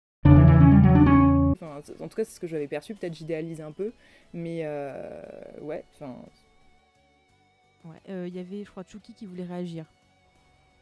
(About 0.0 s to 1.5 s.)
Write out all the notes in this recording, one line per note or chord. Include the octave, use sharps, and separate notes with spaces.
E2 C#3 D4
E3
E3
C#4
G3
F#3
D4
C#4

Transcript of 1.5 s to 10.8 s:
Enfin, en tout cas, c'est ce que j'avais perçu. Peut-être j'idéalise un peu, mais euh, ouais. Enfin, Ouais, euh, il y avait, je crois, Chucky qui voulait réagir.